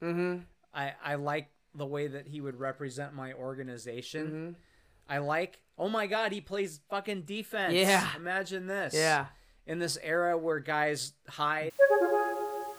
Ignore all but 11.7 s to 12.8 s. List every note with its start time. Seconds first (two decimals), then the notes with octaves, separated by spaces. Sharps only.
11.79 C#5
11.90 G#4
12.00 F4
12.11 G#4